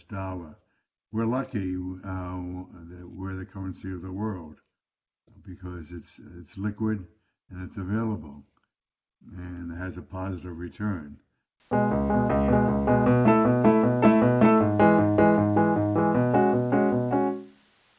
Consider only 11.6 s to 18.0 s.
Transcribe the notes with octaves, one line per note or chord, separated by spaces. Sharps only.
B2 G#3
C#2
B2 G#3
C#2
B2 G#3
C#2
B2 G#3
B2
A3 E4 A4
B2
A3 E4 A4
B2
A3 E4 A4
B2
A3 E4 A4
G#2
E3 G#3
G#2
E3 G#3
G#2
E3 G#3
G#2
E3 G#3
B2
G#3 C#4 F#4
B2
G#3 C#4 F#4
B2
G#3 C#4 F#4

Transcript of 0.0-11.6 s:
dollar we're lucky uh, that we're the currency of the world because it's it's liquid and it's available and has a positive return.